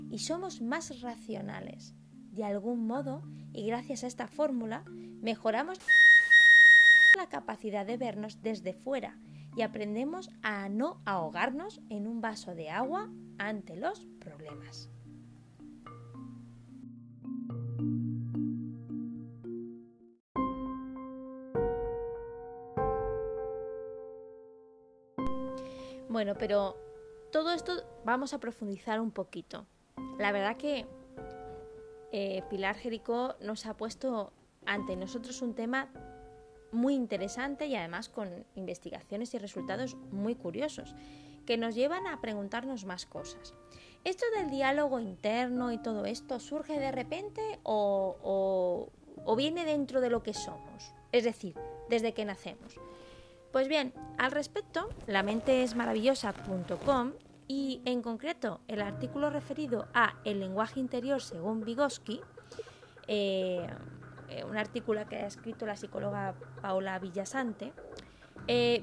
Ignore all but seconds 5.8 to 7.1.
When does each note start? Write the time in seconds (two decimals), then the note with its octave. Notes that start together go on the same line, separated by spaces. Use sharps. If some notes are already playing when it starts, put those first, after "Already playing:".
5.89 A#6
6.30 A#6